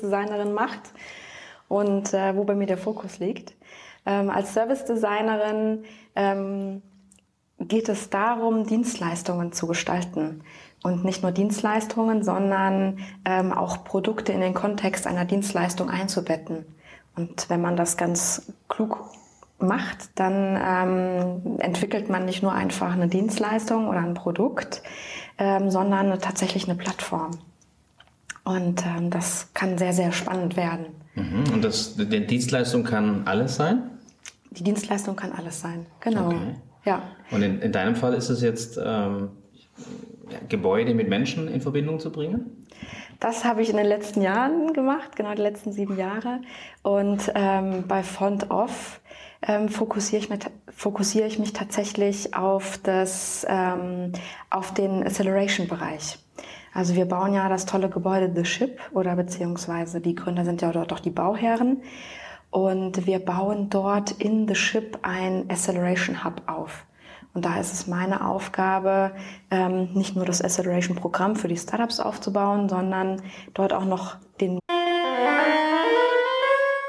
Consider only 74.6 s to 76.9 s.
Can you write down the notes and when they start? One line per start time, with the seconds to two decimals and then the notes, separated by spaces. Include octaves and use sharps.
74.69 F4
74.86 F4
75.04 C4
75.15 B3
75.26 D4
75.39 D#4
75.73 E4
75.84 A#4
75.96 B4
76.08 B4
76.25 C5
76.42 C#5